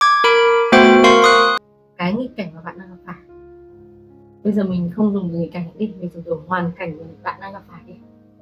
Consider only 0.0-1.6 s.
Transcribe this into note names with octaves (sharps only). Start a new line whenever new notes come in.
D6 G#6
A#4 B5 D7
A3 B3 F#4 C5 G5 D7
A#4 F5 C6 C#6 C7
C6 D#6 F#6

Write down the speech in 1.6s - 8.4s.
cái nghịch cảnh mà bạn đang gặp phải? Bây giờ mình không dùng từ nghịch cảnh đi, mình dùng từ hoàn cảnh mà bạn đang gặp phải đi.